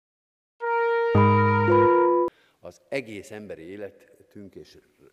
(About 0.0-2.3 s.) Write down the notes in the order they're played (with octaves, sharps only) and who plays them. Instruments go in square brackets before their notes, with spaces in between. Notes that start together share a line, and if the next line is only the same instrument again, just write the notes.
[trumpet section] A#4
[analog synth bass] G#2 [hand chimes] B5 D#6
[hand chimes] F4 B4 B5